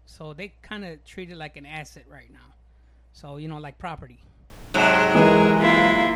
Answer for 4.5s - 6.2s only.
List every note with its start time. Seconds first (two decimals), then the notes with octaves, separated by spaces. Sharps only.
4.74 G#2 C3 F#3
5.14 E3 G#3 G#4 A#4
5.60 A#3 E4 F4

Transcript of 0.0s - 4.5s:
So they kind of treat it like an asset right now. So you know, like property.